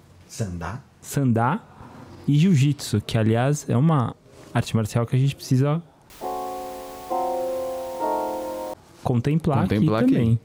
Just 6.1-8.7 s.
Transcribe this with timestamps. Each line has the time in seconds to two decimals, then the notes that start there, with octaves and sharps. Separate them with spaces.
6.21 A3 C#4 F#4 C5
7.10 F#3 C4 F4 C5
8.00 A3 D#4 A#4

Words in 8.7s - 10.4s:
contemplar, Contemplar aqui aqui. também.